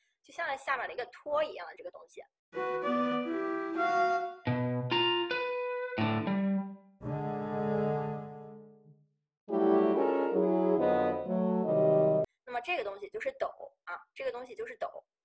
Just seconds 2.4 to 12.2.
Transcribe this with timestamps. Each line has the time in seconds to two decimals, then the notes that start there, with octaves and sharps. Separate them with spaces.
2.54 F#4 B4
2.83 B3 D5
3.26 E4 G4
3.77 F#4 F5
4.47 B2
4.91 F4 A#5
5.31 B4
5.98 A2 D3
6.27 G3
7.03 D3 G#3
9.49 F#3 G3 A3 E4 F#4 G4
9.94 G#3 C#4 D4 F4 A4 A#4
10.33 F#3 E4 G#4
10.78 F2 D3 F#3 B3 C4 D#5
11.26 F#3 A3
11.64 C3 D#3 F#3 G3 G4 D#5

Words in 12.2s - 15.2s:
那么这个东西就是斗啊，这个东西就是斗，